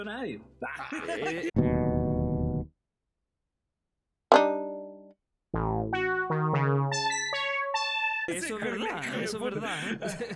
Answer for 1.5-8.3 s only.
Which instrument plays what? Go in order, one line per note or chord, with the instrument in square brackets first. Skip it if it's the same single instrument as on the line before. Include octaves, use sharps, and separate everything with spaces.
[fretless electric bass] D1 D#2 B2
[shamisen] G3 D4 D#4
[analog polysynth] A1
F#4
D#3
C#3
A5
B6
C#5
A5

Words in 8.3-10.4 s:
eso es verdad, eso es verdad.